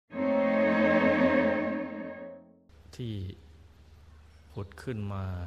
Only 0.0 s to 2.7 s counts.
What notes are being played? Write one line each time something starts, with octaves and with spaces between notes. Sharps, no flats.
F2 A3 A#3 C4 D#4 C#5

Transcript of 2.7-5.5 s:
ที่ผุดขึ้นมา